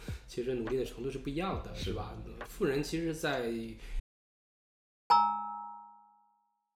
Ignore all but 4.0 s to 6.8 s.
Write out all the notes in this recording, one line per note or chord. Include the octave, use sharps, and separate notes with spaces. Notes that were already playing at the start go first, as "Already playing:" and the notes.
G#5 A#5 E6